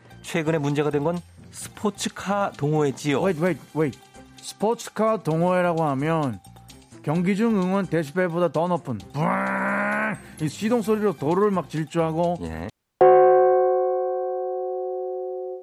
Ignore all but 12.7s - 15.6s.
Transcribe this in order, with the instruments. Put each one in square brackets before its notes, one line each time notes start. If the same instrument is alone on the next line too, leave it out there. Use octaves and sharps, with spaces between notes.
[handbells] F#4 C5 F#5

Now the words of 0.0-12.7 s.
최근에 문제가 된 건 스포츠카 동호회지요. wait, wait, wait. 스포츠카 동호회라고 하면 경기 중 응원 데시벨보다 더 높은! 이 시동 소리로 도로를 막 질주하고 예.